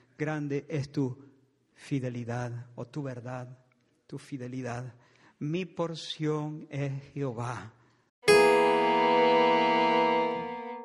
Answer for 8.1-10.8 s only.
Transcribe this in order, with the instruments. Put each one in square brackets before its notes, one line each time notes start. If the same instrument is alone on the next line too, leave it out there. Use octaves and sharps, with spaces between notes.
[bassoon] E3 [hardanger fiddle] A#3 B3 [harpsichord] G#4